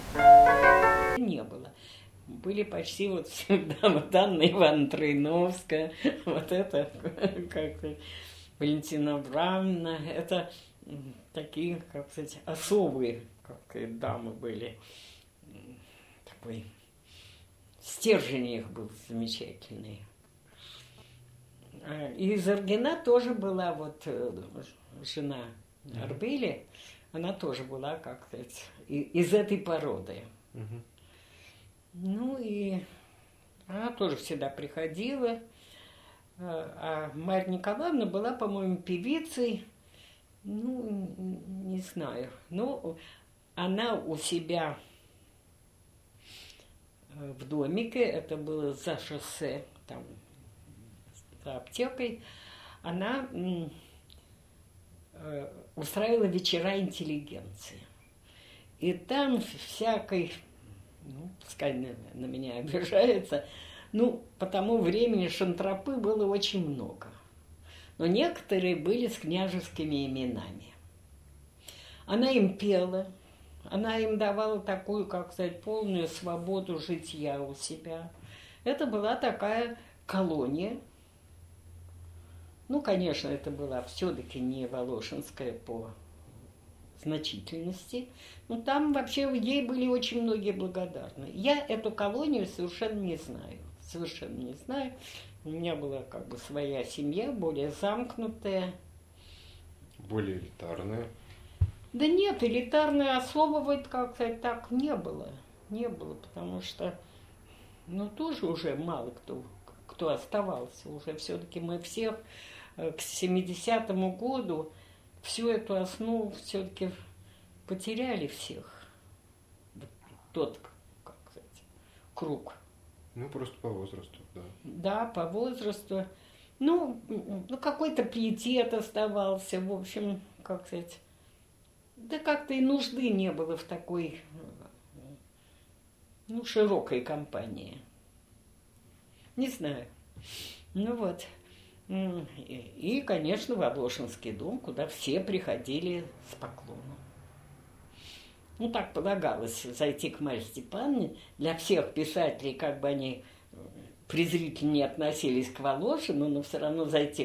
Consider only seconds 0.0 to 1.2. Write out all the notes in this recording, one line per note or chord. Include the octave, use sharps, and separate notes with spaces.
D3 F5
B4 C#5 B5
F#4 C5
A4